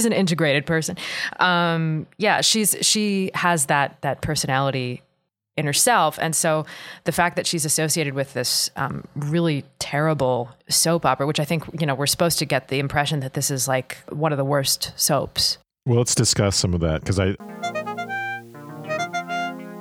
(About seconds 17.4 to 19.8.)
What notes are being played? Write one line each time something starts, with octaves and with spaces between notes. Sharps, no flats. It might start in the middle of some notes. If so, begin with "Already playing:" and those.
Already playing: G#3 A#3
F3
A#2 F5
D#5
G#4
F5
G5
D3
D#3
G3
D#5
F3 F5
C4 F5
G#3 F5
G#3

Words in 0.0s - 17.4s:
an integrated person. Um, yeah, she's she has that that personality in herself. And so the fact that she's associated with this um, really terrible soap opera, which I think, you know, we're supposed to get the impression that this is like one of the worst soaps. Well, let's discuss some of that because I,